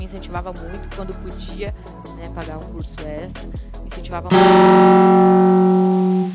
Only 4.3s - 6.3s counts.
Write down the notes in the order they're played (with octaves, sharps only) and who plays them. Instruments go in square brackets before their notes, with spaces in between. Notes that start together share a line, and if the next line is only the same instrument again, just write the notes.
[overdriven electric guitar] F#3 G4